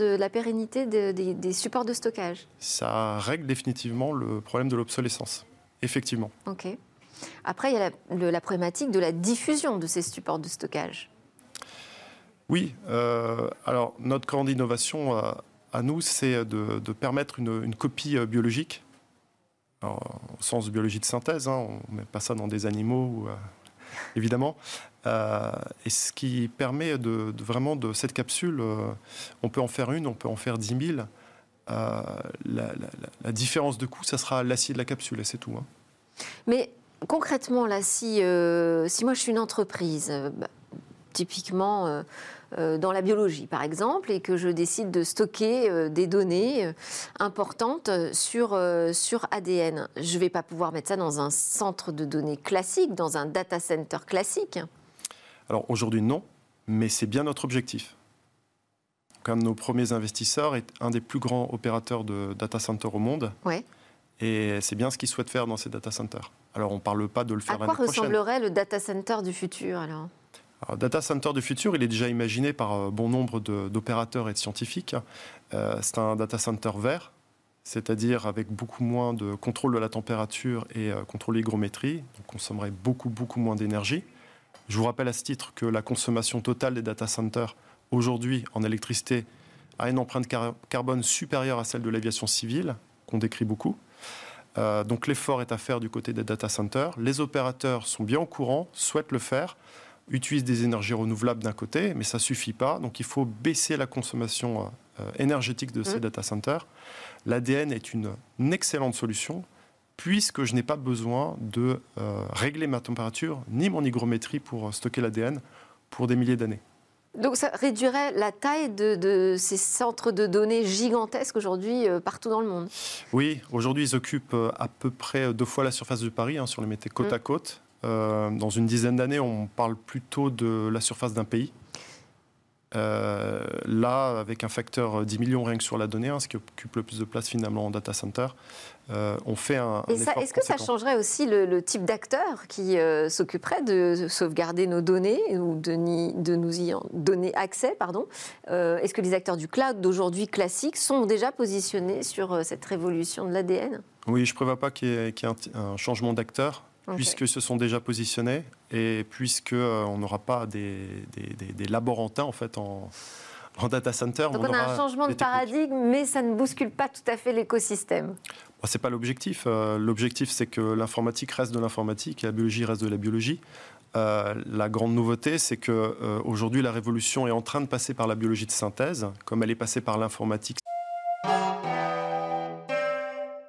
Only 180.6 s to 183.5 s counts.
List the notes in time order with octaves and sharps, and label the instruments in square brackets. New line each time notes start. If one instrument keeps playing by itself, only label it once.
[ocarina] F5
[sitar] F#3 G#4
[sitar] E2 B3 [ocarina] G5
[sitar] C4 [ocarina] D5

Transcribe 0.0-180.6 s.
la pérennité des supports de stockage Ça règle définitivement le problème de l'obsolescence, effectivement. Ok. Après, il y a la, problématique de la diffusion de ces supports de stockage. Oui, euh, alors notre grande innovation euh, à, nous, c'est de, permettre une, copie euh, biologique, au sens de biologie de synthèse, hein, on ne met pas ça dans des animaux ou évidemment. Euh, et ce qui permet de, vraiment de cette capsule, euh, on peut en faire une, on peut en faire 10 000. Euh, la, différence de coût, ça sera l'acier de la capsule et c'est tout. Hein. Mais concrètement, là, si, moi je suis une entreprise, bah, typiquement dans la biologie par exemple, et que je décide de stocker des données importantes sur, sur ADN. Je ne vais pas pouvoir mettre ça dans un centre de données classique, dans un data center classique. Alors aujourd'hui non, mais c'est bien notre objectif. Comme nos premiers investisseurs est un des plus grands opérateurs de data center au monde. Ouais. Et c'est bien ce qu'ils souhaitent faire dans ces data centers. Alors on ne parle pas de le faire à quoi ressemblerait le data center du futur alors? Data center du futur, il est déjà imaginé par euh, bon nombre d'opérateurs et de scientifiques. Euh, c'est un data center vert, c'est-à-dire avec beaucoup moins de contrôle de la température et euh, contrôle l'hygrométrie, donc consommerait beaucoup, beaucoup moins d'énergie. Je vous rappelle à ce titre que la consommation totale des data centers aujourd'hui en électricité a une empreinte carbone supérieure à celle de l'aviation civile. qu'on décrit beaucoup. Euh, donc l'effort est à faire du côté des data centers. Les opérateurs sont bien au courant, souhaitent le faire, utilisent des énergies renouvelables d'un côté, mais ça suffit pas. Donc il faut baisser la consommation euh, énergétique de ces mmh. data centers. L'ADN est une, excellente solution puisque je n'ai pas besoin de euh, régler ma température ni mon hygrométrie pour stocker l'ADN pour des milliers d'années. Donc ça réduirait la taille de, ces centres de données gigantesques aujourd'hui euh, partout dans le monde. Oui, aujourd'hui ils occupent euh, à peu près deux fois la surface de Paris, hein, si on les mettait côte mm. à côte. Euh, dans une dizaine d'années, on parle plutôt de la surface d'un pays. Euh, là, avec un facteur 10 millions rien que sur la donnée, hein, ce qui occupe le plus de place finalement en data center, euh, on fait un. est-ce que ça changerait aussi le, type d'acteur qui euh, s'occuperait de sauvegarder nos données ou de, de nous y donner accès pardon? Est-ce que les acteurs du cloud d'aujourd'hui classiques sont déjà positionnés sur cette révolution de l'ADN Oui, je ne prévois pas qu'il y ait, un, changement d'acteur puisque se sont déjà positionnés et puisque euh, on n'aura pas des, des, des, laborantins en fait en, en data center. Donc on, a un changement de paradigme, mais ça ne bouscule pas tout à fait l'écosystème. Ce c'est pas l'objectif. Euh, l'objectif, c'est que l'informatique reste de l'informatique et la biologie reste de la biologie. Euh, la grande nouveauté, c'est que aujourd'hui, la révolution est en train de passer par la biologie de synthèse, comme elle est passée par l'informatique